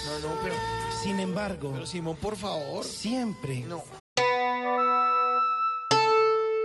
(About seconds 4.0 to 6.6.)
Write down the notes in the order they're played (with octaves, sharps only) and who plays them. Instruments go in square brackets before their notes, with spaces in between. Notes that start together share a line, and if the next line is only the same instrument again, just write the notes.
[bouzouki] B3
[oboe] D5
E6
[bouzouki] A4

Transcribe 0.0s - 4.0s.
No, no, pero, Sin embargo, pero Simón, por favor. siempre, No.